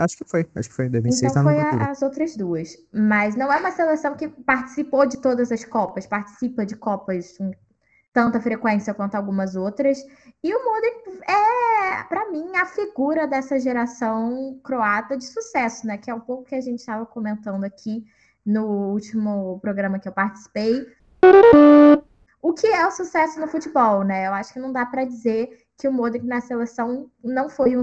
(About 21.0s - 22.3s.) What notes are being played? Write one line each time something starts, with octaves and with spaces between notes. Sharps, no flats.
F#4
G4
A#4
D4